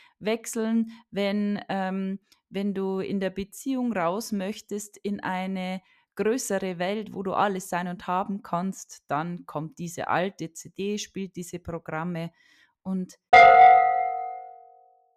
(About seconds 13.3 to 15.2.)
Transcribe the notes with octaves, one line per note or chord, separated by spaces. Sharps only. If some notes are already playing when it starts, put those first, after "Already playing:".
A#4 C5 F5 F#5 D#6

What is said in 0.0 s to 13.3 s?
wechseln, wenn, ähm, wenn du in der Beziehung raus möchtest in eine größere Welt, wo du alles sein und haben kannst, dann kommt diese alte CD, spielt diese Programme und